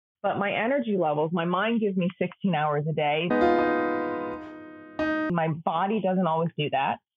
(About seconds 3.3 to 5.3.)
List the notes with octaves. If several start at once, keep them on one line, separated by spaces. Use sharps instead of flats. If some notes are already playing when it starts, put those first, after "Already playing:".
Already playing: G#3 B3 D#4
F4
D#4
D#4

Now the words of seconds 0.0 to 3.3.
But my energy levels, my mind gives me 16 hours a day.